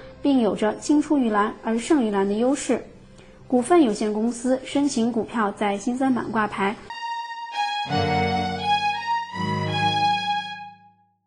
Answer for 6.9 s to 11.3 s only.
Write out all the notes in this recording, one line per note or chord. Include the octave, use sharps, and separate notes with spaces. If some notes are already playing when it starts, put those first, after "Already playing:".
Already playing: A#5
G#5
F#2 D3 F#3 A#3 F#5
G#5
A#5
G#2 D#3 F#3 B5
G#5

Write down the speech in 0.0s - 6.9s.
并有着青出于蓝而胜于蓝的优势。股份有限公司申请股票在新三板挂牌，